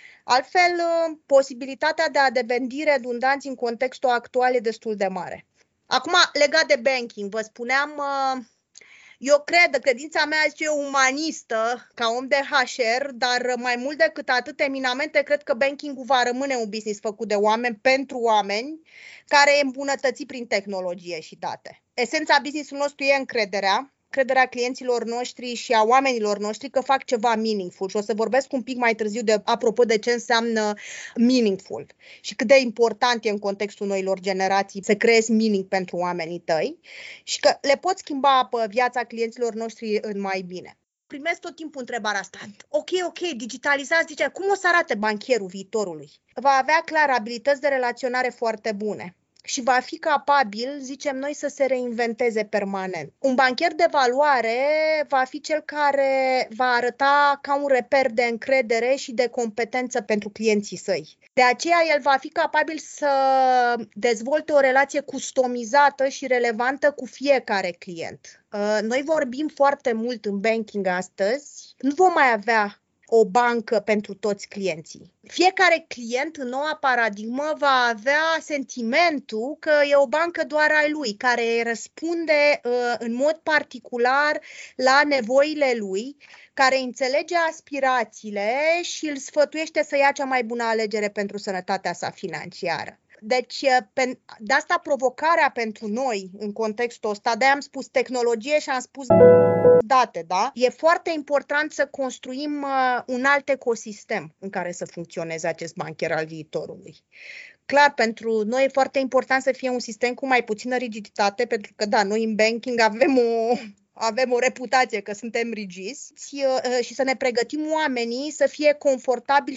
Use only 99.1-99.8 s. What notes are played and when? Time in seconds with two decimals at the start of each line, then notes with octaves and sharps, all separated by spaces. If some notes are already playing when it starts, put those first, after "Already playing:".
Already playing: A2 F#3 E5 G#5
99.20 B4
99.64 B4